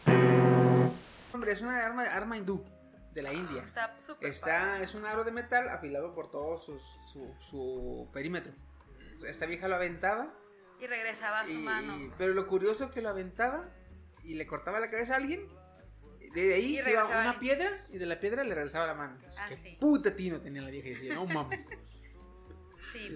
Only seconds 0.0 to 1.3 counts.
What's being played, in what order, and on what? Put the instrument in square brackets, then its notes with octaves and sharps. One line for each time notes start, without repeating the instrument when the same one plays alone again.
[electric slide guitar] C3 F3 B3 F#4 G4